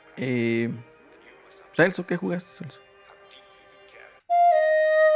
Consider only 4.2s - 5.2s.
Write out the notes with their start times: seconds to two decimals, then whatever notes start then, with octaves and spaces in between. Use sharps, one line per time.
4.30 F5
4.52 D#5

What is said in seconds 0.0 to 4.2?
Eh, Celso, ¿qué jugaste, Celso?